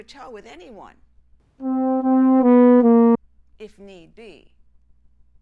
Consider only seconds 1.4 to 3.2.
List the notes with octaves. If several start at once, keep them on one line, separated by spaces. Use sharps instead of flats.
C4
C4
B3
A#3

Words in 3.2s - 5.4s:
if need be.